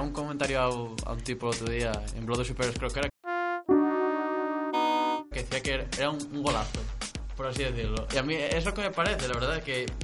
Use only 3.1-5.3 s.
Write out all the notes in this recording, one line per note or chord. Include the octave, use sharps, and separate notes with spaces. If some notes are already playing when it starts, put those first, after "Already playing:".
F4
D4 D#4 F#4
B3 D#4